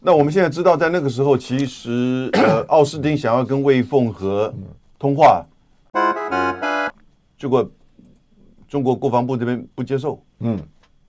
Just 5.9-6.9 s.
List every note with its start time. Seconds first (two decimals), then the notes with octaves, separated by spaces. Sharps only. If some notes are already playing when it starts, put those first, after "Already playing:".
5.95 G#3 E4 F4 C5 F#5
6.16 G#4 E5
6.31 F#2 C#4 F4 F#5 G#5 F6
6.62 D4 B4 E5 F5 G#5 B5